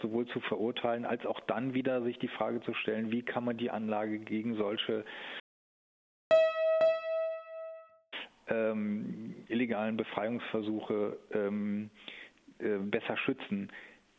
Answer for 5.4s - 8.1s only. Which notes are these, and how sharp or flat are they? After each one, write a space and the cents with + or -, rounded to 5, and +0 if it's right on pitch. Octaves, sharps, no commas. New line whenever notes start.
E5 -45
E5 -30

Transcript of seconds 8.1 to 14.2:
ähm, illegalen Befreiungsversuche ähm, äh, besser schützen.